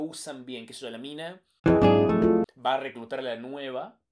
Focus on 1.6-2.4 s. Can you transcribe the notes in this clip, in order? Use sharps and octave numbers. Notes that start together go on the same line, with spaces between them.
F2 E3 E4 G#4 D#5
G#2 F#3 C4 D4 E4 G#4
F3 A3
F4 A4